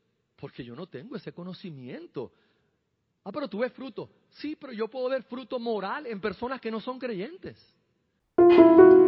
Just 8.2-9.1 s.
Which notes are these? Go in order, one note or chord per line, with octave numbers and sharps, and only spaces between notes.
F4
E4
F#4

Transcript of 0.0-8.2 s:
Porque yo no tengo ese conocimiento. Ah, pero tú ves fruto. Sí, pero yo puedo ver fruto moral en personas que no son creyentes.